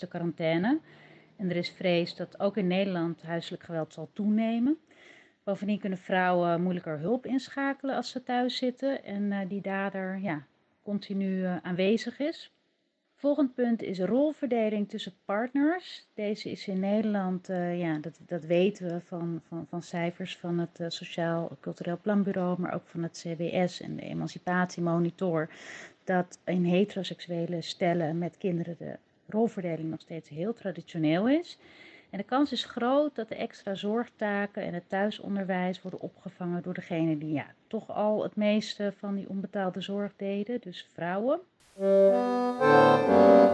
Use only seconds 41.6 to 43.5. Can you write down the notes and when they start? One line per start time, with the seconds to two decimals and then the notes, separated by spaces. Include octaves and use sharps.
41.79 G3
42.08 B3
42.61 A2 D3 B3 A4 C5 G5
43.05 F#2 F#3 G3 A#3 B3 C#4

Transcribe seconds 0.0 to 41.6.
de quarantaine. En er is vrees dat ook in Nederland huiselijk geweld zal toenemen. Bovendien kunnen vrouwen moeilijker hulp inschakelen als ze thuis zitten en uh, die dader ja, continu aanwezig is. Volgend punt is rolverdeling tussen partners. Deze is in Nederland, uh, ja, dat, dat weten we van, van, van cijfers van het uh, Sociaal Cultureel Planbureau, maar ook van het CBS en de Emancipatiemonitor, dat in heteroseksuele stellen met kinderen de rolverdeling nog steeds heel traditioneel is. En de kans is groot dat de extra zorgtaken en het thuisonderwijs worden opgevangen door degene die ja, toch al het meeste van die onbetaalde zorg deden, dus vrouwen.